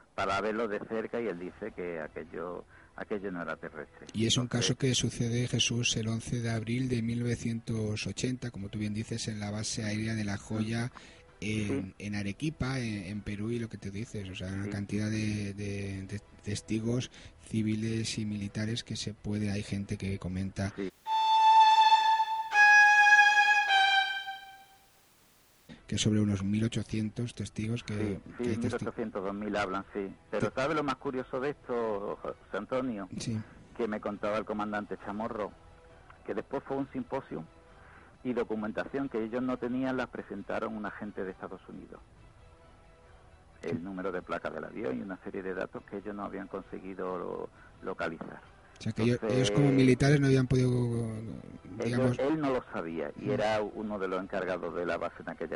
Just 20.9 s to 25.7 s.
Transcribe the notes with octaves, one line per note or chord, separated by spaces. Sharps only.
A5
G#5
G5